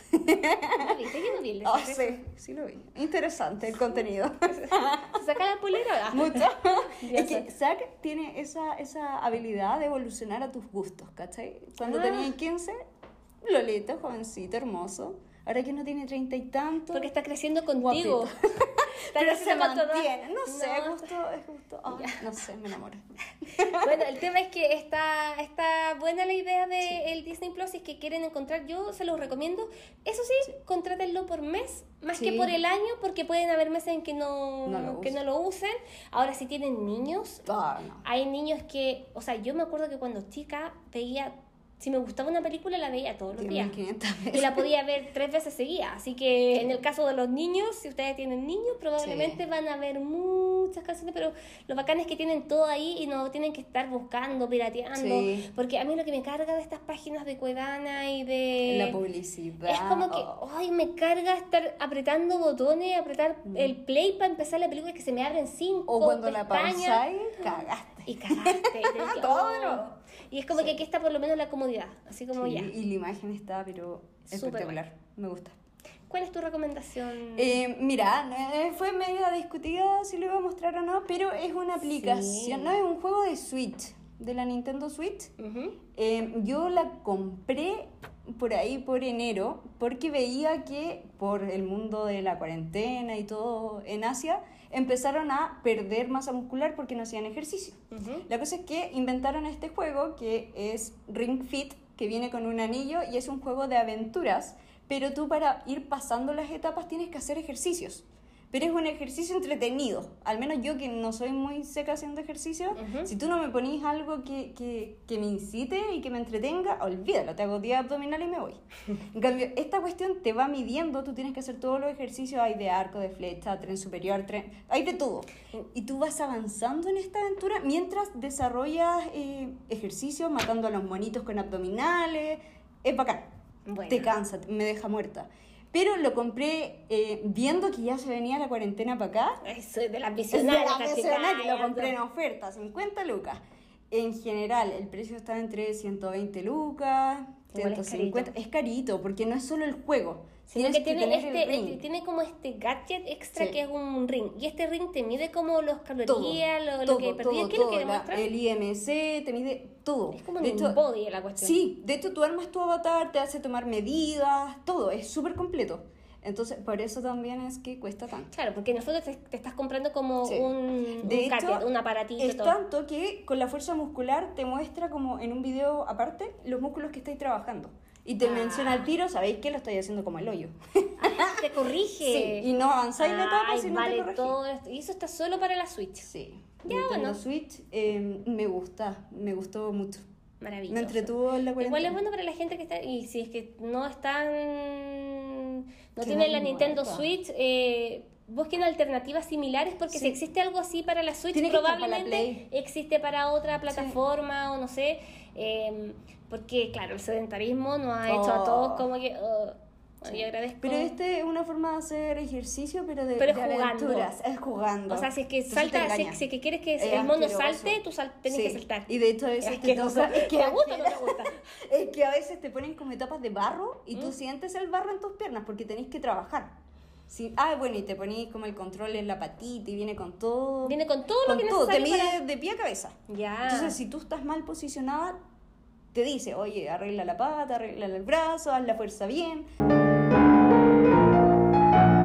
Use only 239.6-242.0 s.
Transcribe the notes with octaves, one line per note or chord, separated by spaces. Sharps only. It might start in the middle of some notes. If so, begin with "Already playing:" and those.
Already playing: D2 D3 G#3
D5
D2 D3 G#3 B4
A#4
B4
A#1 A#2 F3 A#4
F5
G#5
A#1 A#2 F3 F#5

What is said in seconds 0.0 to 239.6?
¿Lo viste? Yo no vi el de oh, sí, sí lo vi. Interesante el contenido. ¿Se saca la polera? Mucho. es que Zac tiene esa, esa habilidad de evolucionar a tus gustos, ¿cachai? Cuando ah. tenía 15 Loleta, jovencito, hermoso. Ahora que no tiene treinta y tanto. Porque está creciendo contigo. Pero se mantiene. No sé, es justo, es justo. no sé, me enamoré. bueno, el tema es que está, está buena la idea de el Disney Plus. Si es que quieren encontrar, yo se los recomiendo. Eso sí, contrátenlo por mes, más que por el año, porque pueden haber meses en que no, lo, que no lo usen. Ahora, si tienen niños, ah, hay niños que, o sea, yo me acuerdo que cuando chica veía si me gustaba una película la veía todos los días. Y la podía ver tres veces seguida. Así que en el caso de los niños, si ustedes tienen niños, probablemente van a ver muchas canciones, pero lo bacán es que tienen todo ahí y no tienen que estar buscando, pirateando. Porque a mí lo que me carga de estas páginas de Cuedana y de... La publicidad. Es como que, ay, me carga estar apretando botones, apretar mm. el play para empezar la película y que se me abren cinco O cuando la pausáis, cagaste. Y cagaste. y todo. Y es como que aquí está por lo menos la comodidad, así como ya. Y la imagen está, pero espectacular, me gusta. ¿Cuál es tu recomendación? Eh, mira, eh, fue medio discutida si lo iba a mostrar o no, pero es una aplicación, no es un juego de Switch, de la Nintendo Switch. Eh, yo la compré por ahí por enero porque veía que por el mundo de la cuarentena y todo en Asia empezaron a perder masa muscular porque no hacían ejercicio. La cosa es que inventaron este juego que es Ring Fit, que viene con un anillo y es un juego de aventuras, pero tú para ir pasando las etapas tienes que hacer ejercicios pero es un ejercicio entretenido. Al menos yo que no soy muy seca haciendo ejercicio, si tú no me ponís algo que, que, que, me incite y que me entretenga, olvídalo, te hago 10 abdominales y me voy. en cambio, esta cuestión te va midiendo, tú tienes que hacer todos los ejercicios, hay de arco, de flecha, tren superior, tren, hay de todo. Y tú vas avanzando en esta aventura mientras desarrollas eh, ejercicios, matando a los monitos con abdominales, es bacán. Te cansa, me deja muerta. Pero lo compré eh, viendo que ya se venía la cuarentena para acá. Eso es de la visionaria. De la lo compré en oferta, 50 lucas. En general, el precio está entre 120 lucas, 150. Es carito. porque no es solo el juego. Sino que, tiene, este, tiene como este gadget extra que es un ring. Y este ring te mide como los calorías, lo, que perdí. ¿Qué es lo que demuestra? El IMC, te mide todo. Es como un body la cuestión. Sí, de hecho tú armas tu avatar, te hace tomar medidas, todo. Es súper completo. Entonces, por eso también es que cuesta tanto. Claro, porque nosotros te, te estás comprando como un, de un, un aparatito. Es tanto que con la fuerza muscular te muestra como en un video aparte los músculos que estáis trabajando. Y te menciona al tiro, ¿sabéis que lo estoy haciendo como el hoyo? Ah, te corrige. y no avanzáis la etapa si vale no te todo Y eso está solo para la Switch. Sí. Ya, bueno. Switch eh, me gusta, me gustó mucho. Maravilloso. Me entretuvo la cuarentena. Igual es bueno para la gente que está. Y si es que no están. No tienen la Nintendo Switch, eh, busquen alternativas similares porque si existe algo así para la Switch, probablemente existe para otra plataforma o no sé. Eh, porque, claro, el sedentarismo nos ha hecho a todos oh. como que. Oh, agradezco. Pero este es una forma de hacer ejercicio, pero de, pero aventuras. Es jugando. O sea, si es que salta, si, es que quieres que el mundo salte, tú sal, tenés que saltar. Y de hecho a veces te toca. Es que, gusta o no te gusta? es que a veces te ponen como etapas de barro y tú mm. sientes el barro en tus piernas porque tenés que trabajar. Sí. Ah, bueno, y te ponís como el control en la patita y viene con todo. Viene con todo lo que todo. Te mide de pie a cabeza. Ya. Entonces, si tú estás mal posicionada, te dice, oye, arregla la pata, arregla el brazo, haz la fuerza bien.